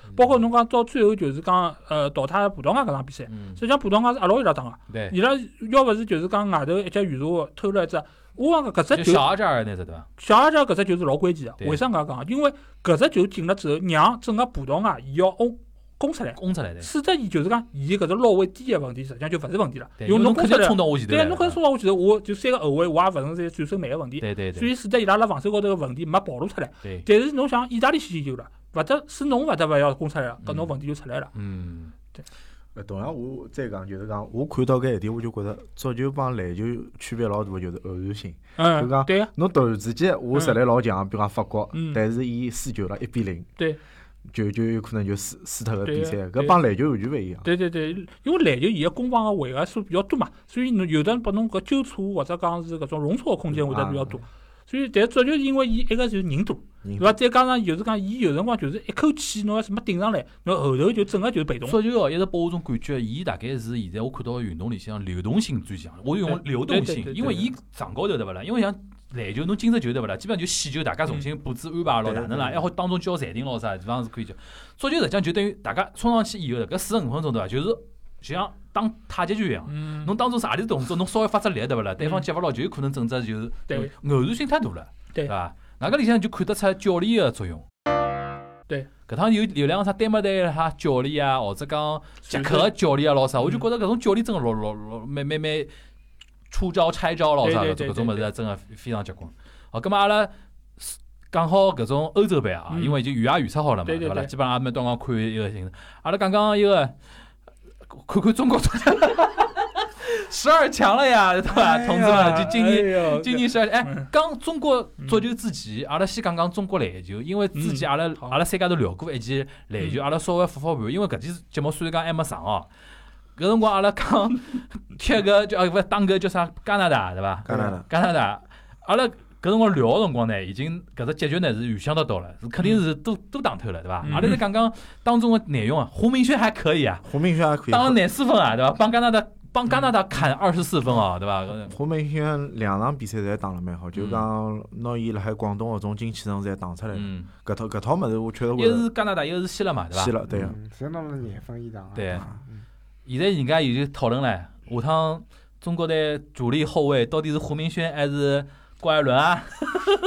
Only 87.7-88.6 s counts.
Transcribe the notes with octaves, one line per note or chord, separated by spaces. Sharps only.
C#2 D4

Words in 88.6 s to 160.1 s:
对，搿趟有有两个啥丹麦队哈教练啊，或者讲捷克个教练啊，老啥，我就觉着搿种教练真个老老老蛮蛮蛮出招拆招老啥搿种物事真个非常结棍。好，葛末阿拉讲好搿种欧洲杯啊，嗯。因为已经预也预测好了嘛，对伐啦？基本上阿们刚刚看一个形式，阿拉讲讲一个看看中国足球十二强了呀，对伐？同志们，就今年。今年十二，哎嗯，讲中国足球之前，阿拉先讲讲中国篮球，因为之前阿拉阿拉三家头聊过一期篮球，嗯。阿拉稍微复复盘，因为搿期节目虽然讲还没上哦，搿辰光阿拉讲踢个叫啊勿是打个叫啥？加拿大对伐？加拿大。加拿大，阿拉搿辰光聊个辰光呢，已经搿只结局呢是预想得到了，是肯定是都都打透了对伐？嗯阿拉再讲讲当中的内容啊，胡明轩还可以啊，胡明轩还可以，打了廿四分啊对伐？帮加拿大帮加拿大砍二十四分啊，对伐？呃胡明轩两场比赛侪打了蛮好，就讲拿伊辣海广东搿种精气神侪打出来了。嗯，搿套搿套物事，我确实一个是加拿大，一个是希腊嘛，对伐？希腊，对个。嗯，侪拿了廿分以上啊。对嗯现在人家已经讨论了，下趟中国队主力后卫到底是胡明轩还是郭艾伦啊？